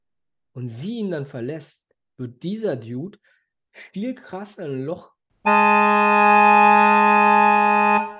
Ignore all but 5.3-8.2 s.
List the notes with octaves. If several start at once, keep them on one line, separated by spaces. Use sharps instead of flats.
G#3 G#5 A5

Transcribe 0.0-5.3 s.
und sie ihn dann verlässt, wird dieser Dude viel krasser ein Loch